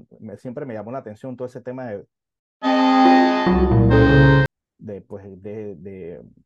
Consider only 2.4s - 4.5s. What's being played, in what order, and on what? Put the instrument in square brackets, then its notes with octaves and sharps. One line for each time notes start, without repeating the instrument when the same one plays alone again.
[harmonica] G#3 D#5 A5 [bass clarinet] C4
[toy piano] F4
[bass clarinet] C2 [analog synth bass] F#3 [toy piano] F4
[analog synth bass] A#2
[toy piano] C#4 A4 [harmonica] C5 A#5
[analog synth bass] C#3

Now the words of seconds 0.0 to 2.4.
Me- siempre me llamó la atención todo ese tema de,